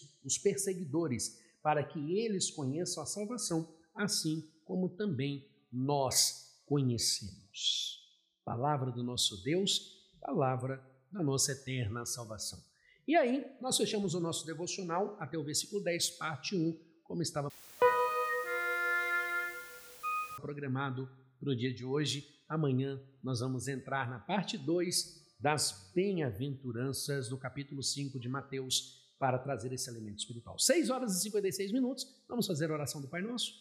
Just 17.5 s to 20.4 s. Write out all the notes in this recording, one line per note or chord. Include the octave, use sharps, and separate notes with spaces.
B4 D#5
F4
D#6